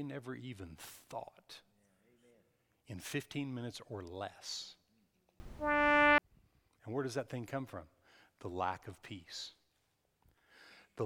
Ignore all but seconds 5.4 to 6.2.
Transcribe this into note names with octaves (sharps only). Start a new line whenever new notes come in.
D4